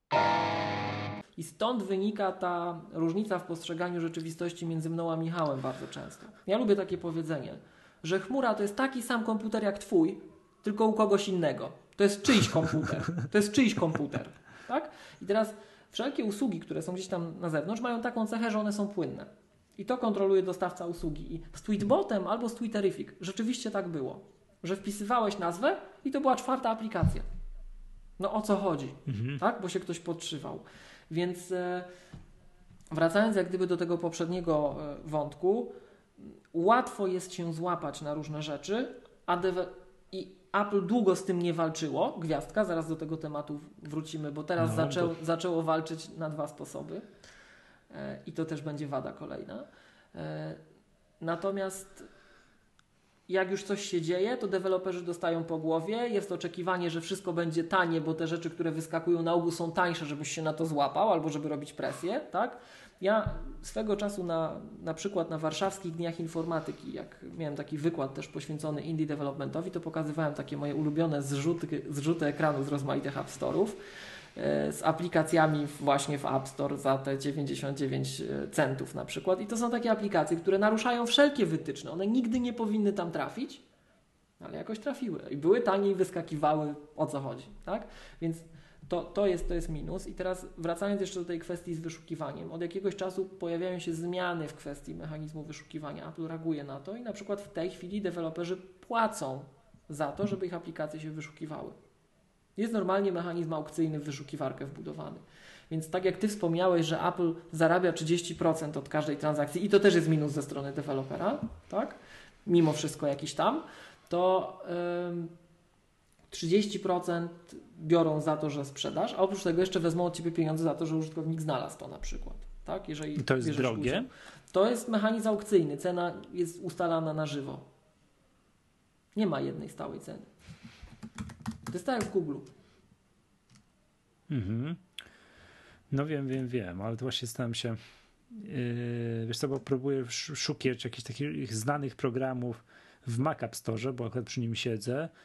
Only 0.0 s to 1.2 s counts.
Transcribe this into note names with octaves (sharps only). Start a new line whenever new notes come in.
G#2 D3 E3 D5 D#5 F5 A#5 F6